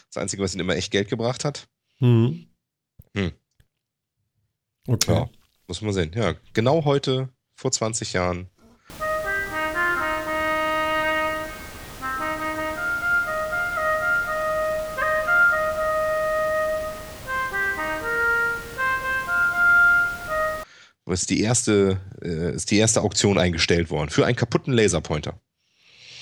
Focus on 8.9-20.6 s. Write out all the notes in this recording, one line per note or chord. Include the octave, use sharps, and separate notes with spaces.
D#5
G4
D#4
F4
C4
D#4
D#4
C4
D#4
D#4
D#4
F5
F5
D#5
F5
F5
D#5
F5
D#5
C5
D#5
F5
D#5
D#5
C5
G4
D#4
A#4
C5
C5
F5
F5
D#5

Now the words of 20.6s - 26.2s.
ist die erste, äh, ist die erste Auktion eingestellt worden für einen kaputten Laserpointer.